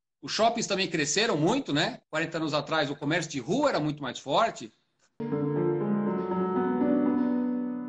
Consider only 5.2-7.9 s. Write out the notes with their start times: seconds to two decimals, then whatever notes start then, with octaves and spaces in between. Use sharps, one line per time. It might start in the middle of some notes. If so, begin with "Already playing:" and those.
Already playing: D3 A#3
5.32 D3
5.56 F3
5.81 G#3
6.06 F#3
6.31 F#3
6.56 B3
6.81 D4
7.06 B3